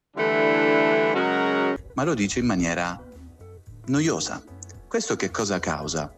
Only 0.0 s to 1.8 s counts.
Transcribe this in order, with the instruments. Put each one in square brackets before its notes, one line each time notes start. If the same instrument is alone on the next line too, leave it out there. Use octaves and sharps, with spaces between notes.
[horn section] D3 E3 G3 A3 D4 E4
C#3 F#3 G#3 C#4 F#4 A#4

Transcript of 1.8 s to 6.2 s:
ma lo dice in maniera noiosa. Questo che cosa causa?